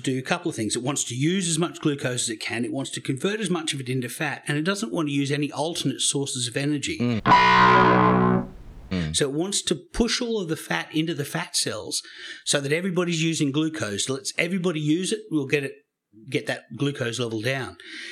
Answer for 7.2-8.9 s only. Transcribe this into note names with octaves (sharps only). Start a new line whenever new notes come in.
B1 B5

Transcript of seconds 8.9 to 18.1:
So it wants to push all of the fat into the fat cells so that everybody's using glucose. Let's everybody use it. We'll get it, get that glucose level down.